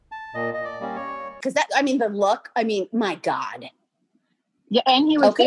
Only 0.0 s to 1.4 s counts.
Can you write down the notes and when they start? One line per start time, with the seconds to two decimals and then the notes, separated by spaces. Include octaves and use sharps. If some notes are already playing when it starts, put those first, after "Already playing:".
0.12 A5
0.34 A#2 D#5
0.54 D#5
0.65 D5
0.81 G3 A#3 C#4
0.96 C#5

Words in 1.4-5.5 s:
Cause that I mean the look, I mean, my God. Yeah, and he was Okay.